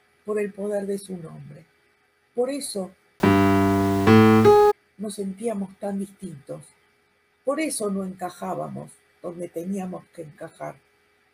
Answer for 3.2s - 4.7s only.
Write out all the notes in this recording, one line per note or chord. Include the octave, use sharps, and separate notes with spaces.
G2
A2
G#4